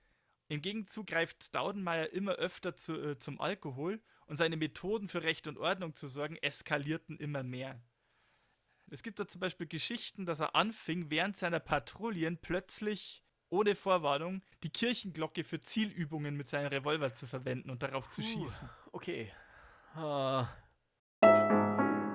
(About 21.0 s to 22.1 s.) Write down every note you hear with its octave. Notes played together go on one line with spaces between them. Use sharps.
G#2 E5
G#2
C#4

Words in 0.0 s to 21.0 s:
Im Gegenzug greift Staudenmeier immer öfter zu, äh, zum Alkohol und seine Methoden für Recht und Ordnung zu sorgen eskalierten immer mehr. Es gibt da zum Beispiel Geschichten, dass er anfing, während seiner Patrouillen plötzlich ohne Vorwarnung die Kirchenglocke für Zielübungen mit seinem Revolver zu verwenden und darauf Puh, zu schießen. Okay. Ah.